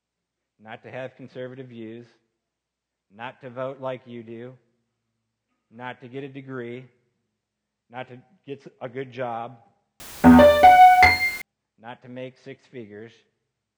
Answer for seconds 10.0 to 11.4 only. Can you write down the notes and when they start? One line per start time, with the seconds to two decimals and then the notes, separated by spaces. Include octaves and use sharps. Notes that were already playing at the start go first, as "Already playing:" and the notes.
10.24 E2
10.39 D5
10.63 F#5
11.03 C7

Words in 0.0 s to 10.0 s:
not to have conservative views, not to vote like you do, not to get a degree, not to get a good job,